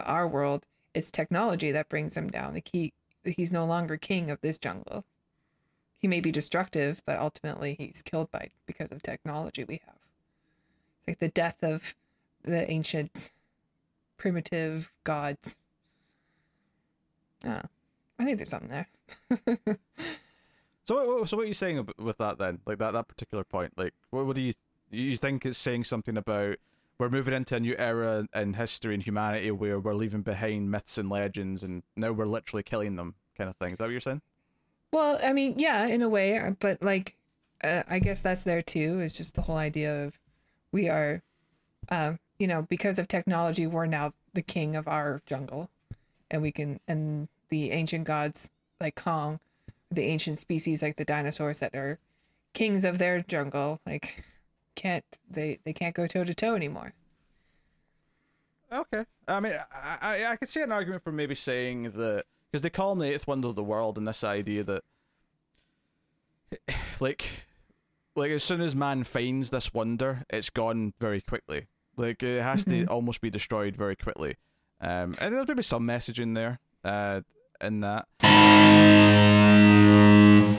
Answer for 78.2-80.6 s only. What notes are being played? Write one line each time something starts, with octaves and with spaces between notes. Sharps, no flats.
G#2 B5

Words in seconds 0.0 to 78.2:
our world it's technology that brings him down. Like he he's no longer king of this jungle he may be destructive but ultimately he's killed by because of technology we have it's like the death of the ancient primitive gods yeah i think there's something there So, what- so what are you saying with that then? Like that that particular point? Like, what, what do you you think it's saying something about? We're moving into a new era in history and humanity where we're leaving behind myths and legends, and now we're literally killing them, kind of thing. Is that what you're saying? Well, I mean, yeah, in a way, but like, uh, I guess that's there too. Is just the whole idea of we are, um, you know, because of technology, we're now the king of our jungle, and we can, and the ancient gods like Kong, the ancient species like the dinosaurs that are kings of their jungle, like can't they they can't go toe to toe anymore. Okay. I mean, I, I I could see an argument for maybe saying that because they call him the eighth wonder of the world, and this idea that like like as soon as man finds this wonder, it's gone very quickly. Like it has to almost be destroyed very quickly. Um, and there's maybe some message in there, uh, in that.